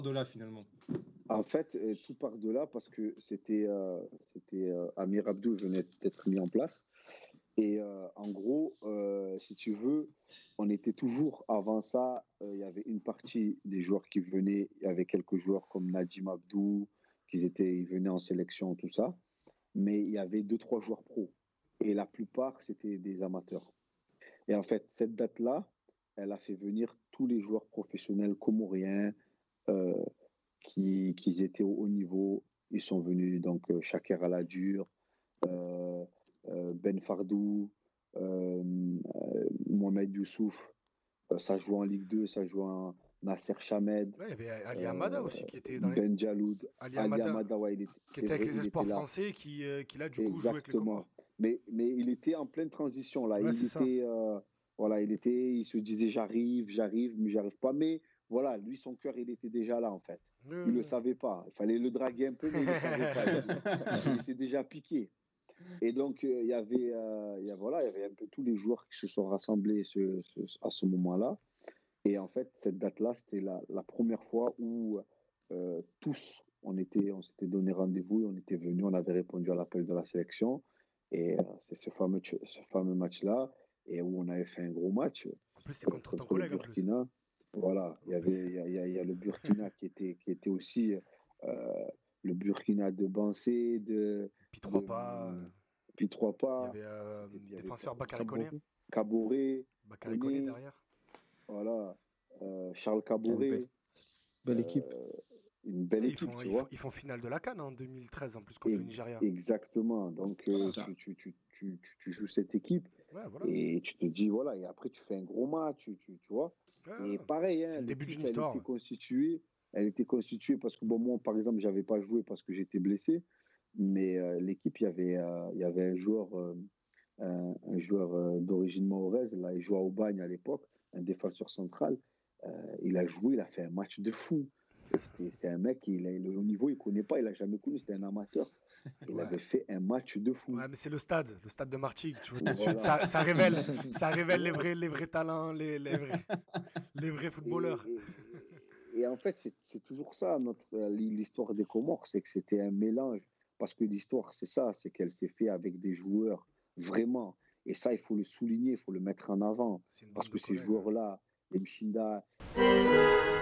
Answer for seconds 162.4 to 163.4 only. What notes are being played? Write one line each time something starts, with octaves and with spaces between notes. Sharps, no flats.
G3 B3 A#4 C5 B5
D#3 G#4 B4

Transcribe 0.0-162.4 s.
de là finalement? En fait, euh, tout part de là parce que c'était Amir Abdou venait d'être mis en place. Et en gros, si tu veux, on était toujours avant ça. Il y avait une partie des joueurs qui venaient. Il y avait quelques joueurs comme Najim Abdou, qui étaient, ils venaient en sélection, tout ça. Mais il y avait deux, trois joueurs pros. Et la plupart, c'était des amateurs. Et en fait, cette date-là, elle a fait venir tous les joueurs professionnels comoriens euh, qui, étaient au haut niveau. Ils sont venus, donc euh, Shaker Aladur, euh, Ben Fardou, Mohamed Youssouf. ça joue en Ligue 2, ça joue en Nasser Chamed. il y avait Ali Amada aussi qui était dans les... Ben Jaloud. Ali Amada, ouais, il qui était avec les espoirs français qui, qui là du coup joue avec les mais, mais il était en pleine transition là. il était, voilà, il était, il se disait j'arrive, j'arrive, mais j'arrive pas. Mais voilà, lui, son cœur, il était déjà là, en fait. il ne le savait pas. Il fallait le draguer un peu, mais il ne le savait pas. Il, était déjà piqué. Et donc, euh, il y avait, euh, y voilà, il y avait un peu tous les joueurs qui se sont rassemblés à ce moment-là. Et en fait, cette date-là, c'était la, première fois où euh, tous, on était, on s'était donné rendez-vous, on était venus, on avait répondu à l'appel de la sélection. Et c'est ce fameux, ce fameux match-là, et où on avait fait un gros match. En plus, c'est contre, ton collègue, Burkina. Voilà, il y avait il y, a, le Burkina qui était, qui était aussi euh, le Burkina de Bansé, de. Puis trois pas. Puis trois pas. Il y avait euh, défenseur Bakary Koné. Caboret. Bakary Koné derrière. Voilà. Euh, Charles Caboret. Belle équipe. une belle équipe. Font, tu vois. ils, font, finale de la Cannes en 2013 en plus contre le Nigeria. Exactement. Donc tu, tu, tu, tu, joues cette équipe et tu te dis voilà et après tu fais un gros match, tu, vois et pareil, hein, le début d'une histoire. Elle était constituée. Elle était constituée parce que bon, moi, par exemple, j'avais pas joué parce que j'étais blessé. Mais euh, l'équipe, il y avait, euh, il y avait un joueur, euh, un, joueur d'origine mahoraise. Là, il jouait au bagne à l'époque, un défenseur central. il a joué, il a fait un match de fou. C'est un mec, il le haut niveau, il connaît pas, il a jamais connu, c'était un amateur. Il avait fait un match de fou. Ouais, mais c'est le stade, le stade de Martigues. Tu vois, tout de suite, ça, ça, révèle, ça révèle les vrais, les vrais talents, les, les, vrais, les vrais footballeurs. Et, en fait, c'est toujours ça, l'histoire des Comores, c'est que c'était un mélange. Parce que l'histoire, c'est ça, c'est qu'elle s'est faite avec des joueurs, vraiment. Et ça, il faut le souligner, il faut le mettre en avant. Parce que ces joueurs-là, les Mchinda,